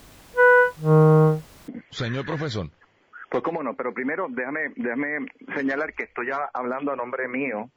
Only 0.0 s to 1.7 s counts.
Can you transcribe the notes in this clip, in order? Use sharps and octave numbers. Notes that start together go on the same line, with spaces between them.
B4
D#3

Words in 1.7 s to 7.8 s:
señor profesor. Pues cómo no, pero primero déjame, déjame señalar que estoy ya hablando a nombre mío,